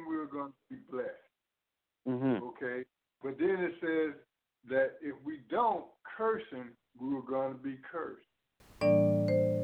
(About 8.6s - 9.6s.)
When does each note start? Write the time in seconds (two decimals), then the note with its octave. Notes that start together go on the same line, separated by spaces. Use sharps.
8.81 A2 E3 G3 A#3 D4 D5
9.28 C5